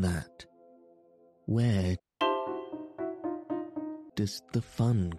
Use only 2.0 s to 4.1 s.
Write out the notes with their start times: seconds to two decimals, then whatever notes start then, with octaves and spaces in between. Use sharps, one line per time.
2.21 D#4 F4 G4 C5 E5 A5 C6
2.47 E4 F#4
2.72 D#4
2.98 E4 F#4
3.24 D#4 F4
3.50 D#4 F4
3.76 D#4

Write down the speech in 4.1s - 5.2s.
does the fun